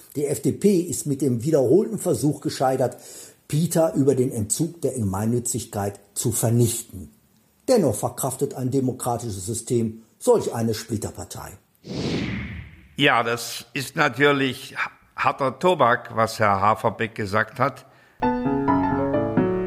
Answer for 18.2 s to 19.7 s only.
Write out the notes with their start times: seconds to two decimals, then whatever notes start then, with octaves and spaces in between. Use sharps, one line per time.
18.22 B3 A5
18.45 C#3
18.68 F#2 B5
18.83 A5
18.90 C#3
18.99 C#5
19.13 A2 D5
19.37 F#3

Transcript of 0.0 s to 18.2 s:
Die FDP ist mit dem wiederholten Versuch gescheitert, Peter über den Entzug der Gemeinnützigkeit zu vernichten. Dennoch verkraftet ein demokratisches System solch eine Splitterpartei. Ja, das ist natürlich harter Tobak, was Herr Haferbeck gesagt hat.